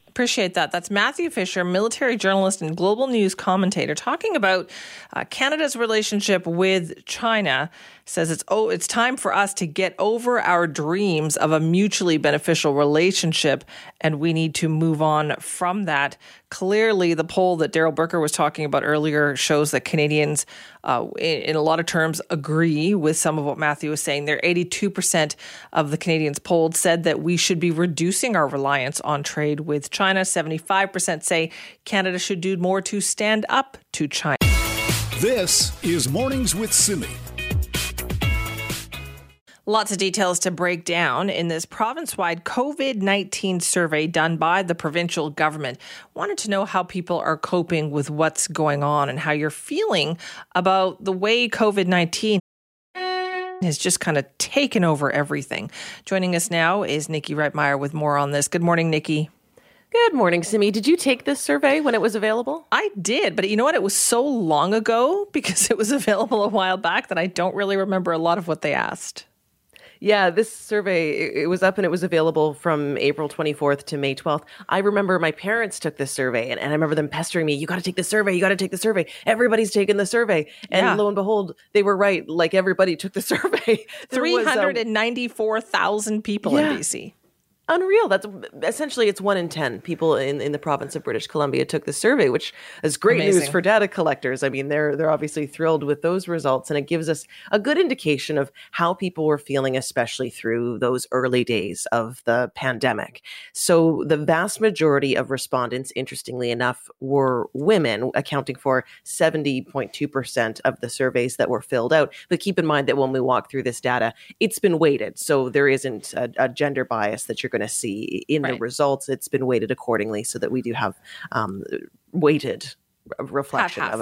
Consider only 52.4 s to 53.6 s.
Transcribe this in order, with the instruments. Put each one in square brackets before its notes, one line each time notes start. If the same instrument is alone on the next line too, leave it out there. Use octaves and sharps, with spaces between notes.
[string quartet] F#4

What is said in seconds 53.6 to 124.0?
has just kind of taken over everything. Joining us now is Nikki Reitmeyer with more on this. Good morning, Nikki. Good morning, Simi. Did you take this survey when it was available? I did, but you know what? It was so long ago because it was available a while back that I don't really remember a lot of what they asked. Yeah, this survey it was up and it was available from April 24th to May 12th. I remember my parents took this survey and, and I remember them pestering me, you got to take the survey, you got to take the survey. Everybody's taken the survey. And yeah. lo and behold, they were right. Like everybody took the survey. Um, 394,000 people yeah. in BC unreal. That's essentially it's one in ten people in, in the province of British Columbia took the survey, which is great Amazing. news for data collectors. I mean, they're they're obviously thrilled with those results, and it gives us a good indication of how people were feeling, especially through those early days of the pandemic. So the vast majority of respondents, interestingly enough, were women, accounting for seventy point two percent of the surveys that were filled out. But keep in mind that when we walk through this data, it's been weighted, so there isn't a, a gender bias that you're going to see in right. the results. It's been weighted accordingly so that we do have um, weighted reflection half, half, of,